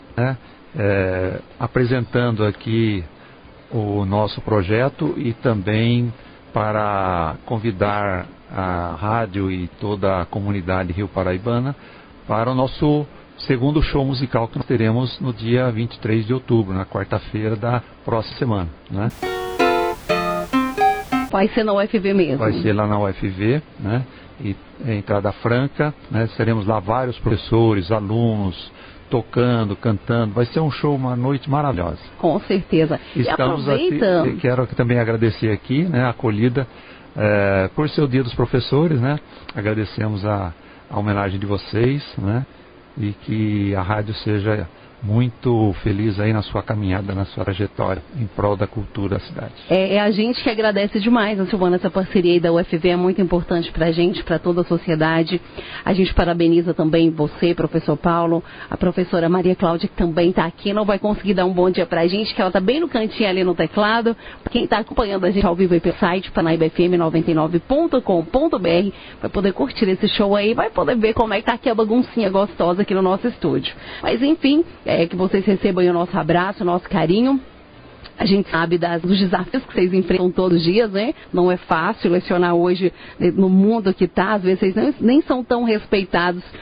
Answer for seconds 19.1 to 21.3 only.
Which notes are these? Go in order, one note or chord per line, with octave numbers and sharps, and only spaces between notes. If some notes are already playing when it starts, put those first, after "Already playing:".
F#4 A#4
C4 F4 A4 B4
F3 G#3 A4 D#5
C4
G#4 G5
C4 F#5